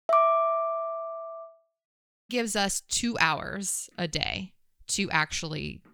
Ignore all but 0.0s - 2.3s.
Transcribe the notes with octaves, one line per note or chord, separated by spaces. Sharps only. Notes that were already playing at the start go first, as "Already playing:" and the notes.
E5 D6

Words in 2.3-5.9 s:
gives us two hours a day to actually